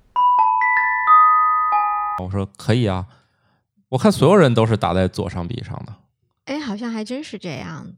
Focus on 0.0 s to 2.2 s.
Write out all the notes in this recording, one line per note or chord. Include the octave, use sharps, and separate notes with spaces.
B5
A5
B6
A6
D#6
G#5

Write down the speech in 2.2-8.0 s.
我说可以啊。我看所有人都是打在左上臂上的，哎，好像还真是这样。